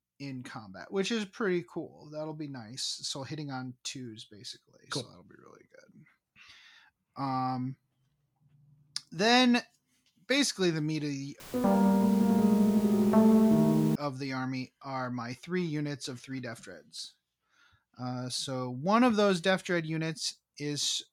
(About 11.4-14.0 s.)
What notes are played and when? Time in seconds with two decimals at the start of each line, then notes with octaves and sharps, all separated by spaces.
11.54 B3
11.64 G3 A#3
12.01 A3
12.21 A#3
12.30 A3
12.38 G#3
12.76 G#3
12.84 G3
12.92 F#3
12.99 G3
13.13 G3 A3
13.51 D#3